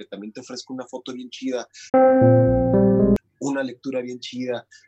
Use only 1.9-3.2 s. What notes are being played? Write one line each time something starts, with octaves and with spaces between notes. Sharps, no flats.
C4
A#2
A#1
G3
G#3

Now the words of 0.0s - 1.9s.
también te ofrezco una foto bien chida,